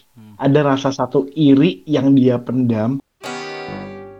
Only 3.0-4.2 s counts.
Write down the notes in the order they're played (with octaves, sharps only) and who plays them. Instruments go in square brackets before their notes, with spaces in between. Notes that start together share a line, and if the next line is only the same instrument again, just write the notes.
[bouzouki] D#3 B3 [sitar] C#4 [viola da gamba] G4
[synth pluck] G1 G2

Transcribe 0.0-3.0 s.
Hmm. Ada rasa satu iri yang dia pendam